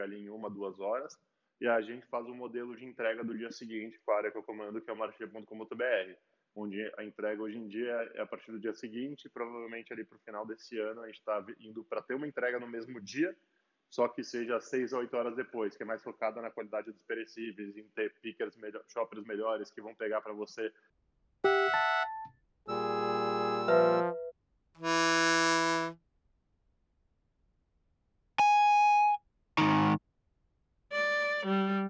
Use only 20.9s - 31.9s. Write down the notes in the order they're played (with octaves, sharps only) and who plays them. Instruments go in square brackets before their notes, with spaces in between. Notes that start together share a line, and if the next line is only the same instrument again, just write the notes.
[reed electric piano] G4 [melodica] E5 F#5
[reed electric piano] A5
[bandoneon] A#2 G3 E6 [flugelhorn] G#4
[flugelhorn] F3 [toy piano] B4 E5 A#5
[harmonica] E3
[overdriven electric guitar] G#5
G#2 D#3
[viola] D5
G3